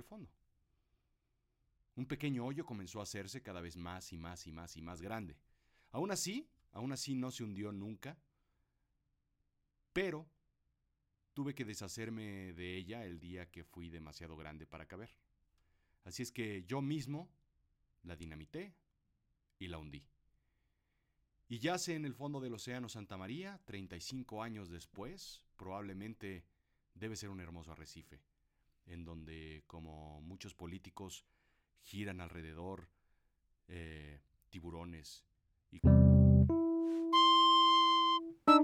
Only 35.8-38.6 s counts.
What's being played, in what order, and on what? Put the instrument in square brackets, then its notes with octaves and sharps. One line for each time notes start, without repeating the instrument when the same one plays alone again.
[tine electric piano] E2 C3 G3
E4
[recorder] C6
[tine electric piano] D4 D#4 [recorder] E6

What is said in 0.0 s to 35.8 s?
fondo. Un pequeño hoyo comenzó a hacerse cada vez más y más y más y más grande. Aún así, aún así no se hundió nunca, pero tuve que deshacerme de ella el día que fui demasiado grande para caber. Así es que yo mismo la dinamité, y la hundí. Y yace en el fondo del Océano Santa María, 35 años después, probablemente debe ser un hermoso arrecife, en donde, como muchos políticos, giran alrededor eh, tiburones y